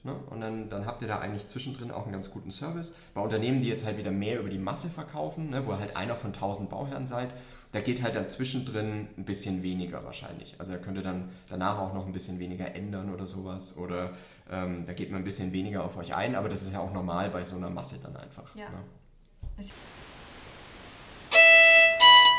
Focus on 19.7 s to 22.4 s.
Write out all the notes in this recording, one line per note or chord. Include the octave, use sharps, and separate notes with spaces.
E5
B5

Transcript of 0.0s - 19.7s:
Ne? Und dann, dann habt ihr da eigentlich zwischendrin auch einen ganz guten Service. Bei Unternehmen, die jetzt halt wieder mehr über die Masse verkaufen, ne, wo ihr halt einer von 1000 Bauherren seid, da geht halt dann zwischendrin ein bisschen weniger wahrscheinlich. Also da könnt ihr dann danach auch noch ein bisschen weniger ändern oder sowas. Oder ähm, da geht man ein bisschen weniger auf euch ein, aber das ist ja auch normal bei so einer Masse dann einfach. Ja. Ne? Ist